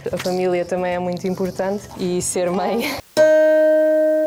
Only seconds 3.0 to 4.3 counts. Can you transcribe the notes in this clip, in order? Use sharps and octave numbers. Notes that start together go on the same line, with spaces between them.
D#4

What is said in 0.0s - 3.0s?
A família também é muito importante e ser mãe